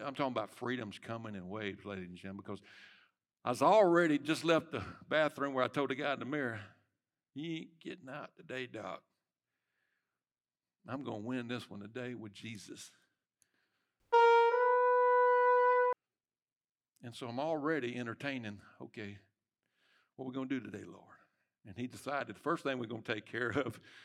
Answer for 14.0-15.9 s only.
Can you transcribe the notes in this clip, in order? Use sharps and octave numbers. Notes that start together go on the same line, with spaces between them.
A#4
B4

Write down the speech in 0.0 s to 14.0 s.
I'm talking about freedom's coming in waves, ladies and gentlemen, because I was already just left the bathroom where I told the guy in the mirror, You ain't getting out today, Doc. I'm going to win this one today with Jesus.